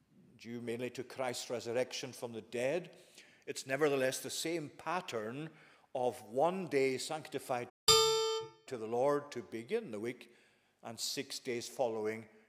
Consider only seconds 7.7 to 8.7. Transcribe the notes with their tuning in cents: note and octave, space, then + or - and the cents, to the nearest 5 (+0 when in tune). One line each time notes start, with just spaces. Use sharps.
A4 +15 D#6 -45